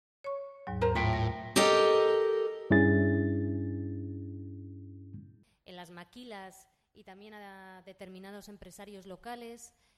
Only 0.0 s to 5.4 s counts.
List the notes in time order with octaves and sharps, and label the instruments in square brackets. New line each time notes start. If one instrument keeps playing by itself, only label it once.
[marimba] C#5 C#6
D#2 G#2 F#3
[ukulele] A#4 C5 A#5
[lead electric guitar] A2 [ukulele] F4 E5 G5
[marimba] A#6
[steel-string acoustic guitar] G4 A4 A#4 D#5 G5
[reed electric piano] G2 C#4 D4 E4 G#4 A6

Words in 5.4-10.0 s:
las maquilas y también a determinados empresarios locales